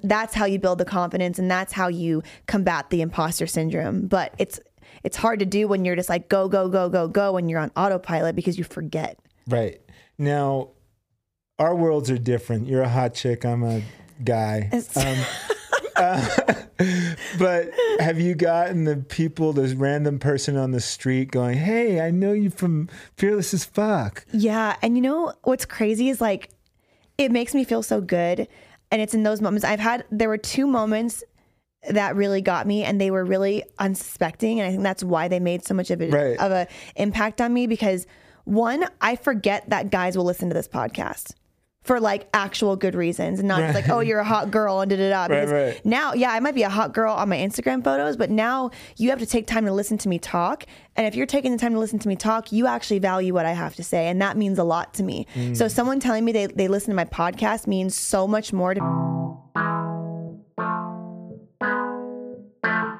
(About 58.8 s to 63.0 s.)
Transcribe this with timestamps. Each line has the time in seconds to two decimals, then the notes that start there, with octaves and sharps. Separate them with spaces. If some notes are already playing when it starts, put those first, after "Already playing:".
Already playing: C3 E3
59.55 E3 G#3
60.58 F3 A3
61.61 G#3 B3
62.64 F3 A3